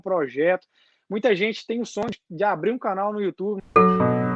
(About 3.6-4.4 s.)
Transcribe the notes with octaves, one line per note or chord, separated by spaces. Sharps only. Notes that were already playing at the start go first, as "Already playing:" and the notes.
F#3 A4
B2